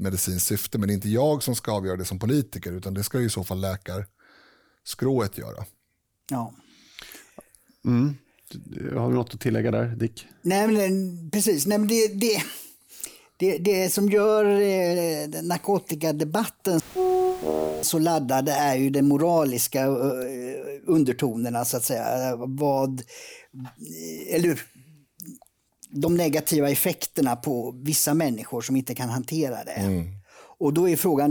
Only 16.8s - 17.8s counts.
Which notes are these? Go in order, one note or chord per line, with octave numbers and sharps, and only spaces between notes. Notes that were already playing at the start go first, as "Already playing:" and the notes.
F#4
D#2